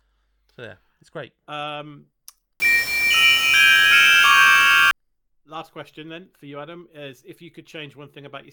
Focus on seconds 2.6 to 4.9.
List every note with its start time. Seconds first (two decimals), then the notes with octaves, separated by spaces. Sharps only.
2.62 A#6 D7
3.11 E6 D7 D#7 F7 F#7
3.54 G6 G#6 D#7 G7
3.91 F6 C#7 E7
4.22 C#6 D6 G6 C#7 F7